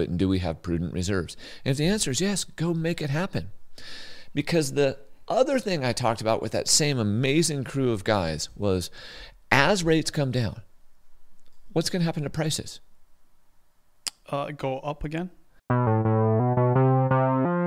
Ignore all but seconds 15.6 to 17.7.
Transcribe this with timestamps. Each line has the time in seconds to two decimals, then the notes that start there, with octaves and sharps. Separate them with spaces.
15.70 B2
15.87 A2
16.05 A2
16.40 B2
16.57 B2
16.75 C3
17.11 C3
17.45 F3